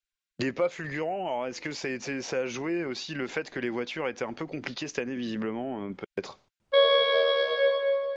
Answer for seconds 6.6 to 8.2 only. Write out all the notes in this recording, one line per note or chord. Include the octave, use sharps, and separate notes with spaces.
C#5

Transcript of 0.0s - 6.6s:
il est pas fulgurant. Alors, est-ce que ça a, joué aussi le fait que les voitures étaient un peu compliquées cette année, visiblement, peut-être?